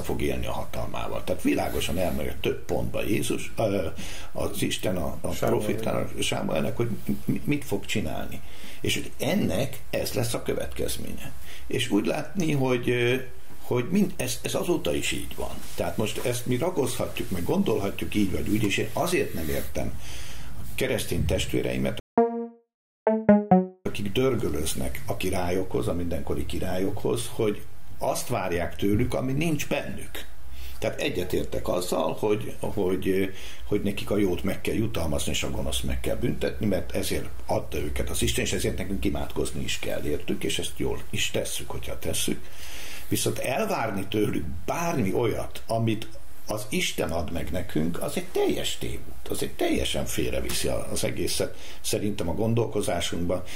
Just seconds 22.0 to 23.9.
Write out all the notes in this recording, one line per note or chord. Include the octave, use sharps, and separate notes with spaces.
A#3
A3
G#3
F#3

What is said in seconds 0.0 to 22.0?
fog élni a hatalmával. Tehát világosan elmegy több pontba Jézus, az Isten a, a profétának, Sámuelnek, hogy mit fog csinálni. És hogy ennek ez lesz a következménye. És úgy látni, hogy hogy mind, ez, ez azóta is így van. Tehát most ezt mi ragozhatjuk, meg gondolhatjuk így vagy úgy, és én azért nem értem keresztény testvéreimet,